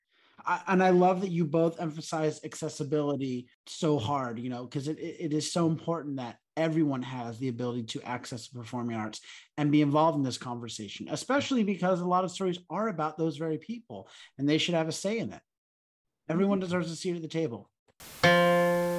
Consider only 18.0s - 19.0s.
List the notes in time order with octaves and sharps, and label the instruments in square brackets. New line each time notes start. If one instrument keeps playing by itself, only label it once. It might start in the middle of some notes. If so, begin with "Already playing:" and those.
[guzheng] F3